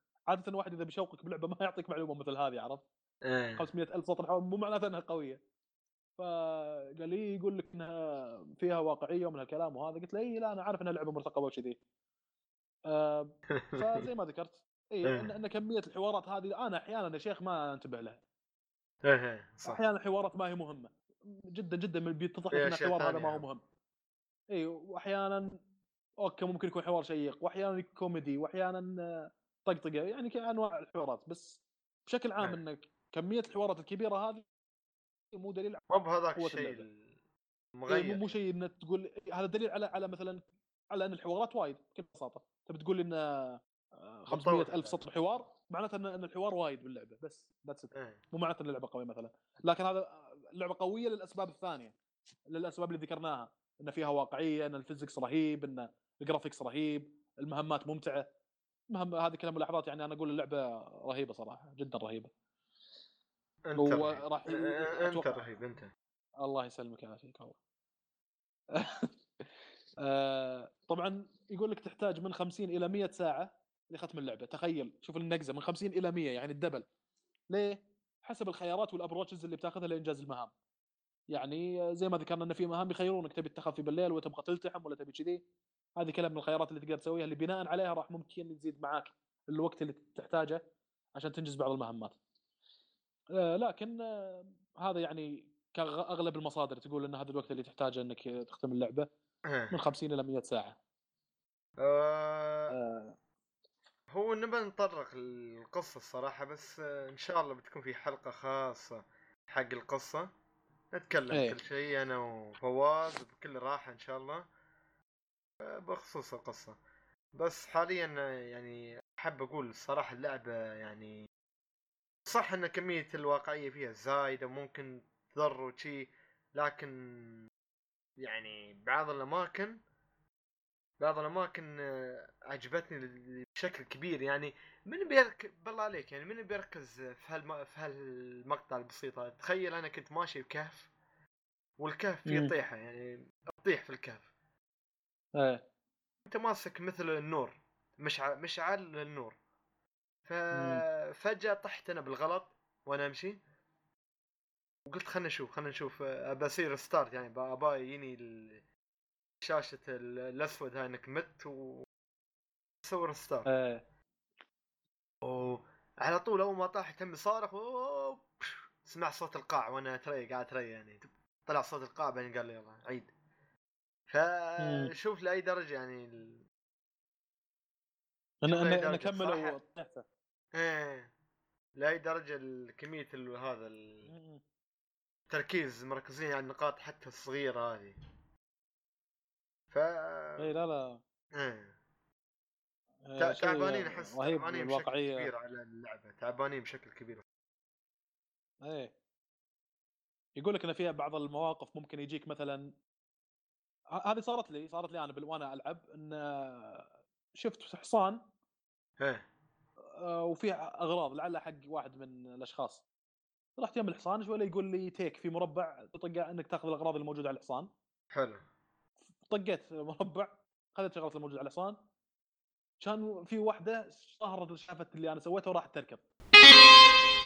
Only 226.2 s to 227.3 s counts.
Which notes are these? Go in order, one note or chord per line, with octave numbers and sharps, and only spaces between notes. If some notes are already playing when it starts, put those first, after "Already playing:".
G#4
C#4
C5